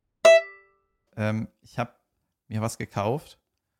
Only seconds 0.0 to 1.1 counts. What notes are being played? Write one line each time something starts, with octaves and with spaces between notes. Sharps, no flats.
E5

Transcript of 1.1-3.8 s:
Ähm, ich habe mir was gekauft.